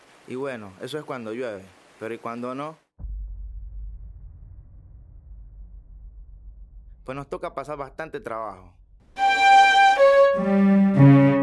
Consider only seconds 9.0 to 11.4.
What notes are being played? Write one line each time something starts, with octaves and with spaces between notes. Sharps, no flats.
G5
C#5
G3
C#3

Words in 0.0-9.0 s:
Y bueno, eso es cuando llueve, pero ¿y cuando no? Pues nos toca pasar bastante trabajo.